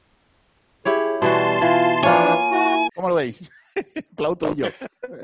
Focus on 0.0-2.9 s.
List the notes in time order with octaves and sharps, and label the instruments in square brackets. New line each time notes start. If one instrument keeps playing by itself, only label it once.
[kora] E4 G4 C#5 [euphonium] G#4
[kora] B2 E3 F#4 [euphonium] G3 [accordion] A5 C6
[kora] E3 [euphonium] F4
[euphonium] E3 [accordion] F3 D4 [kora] A#3 F4 C#5 [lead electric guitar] G#5
[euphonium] E4 [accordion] F#4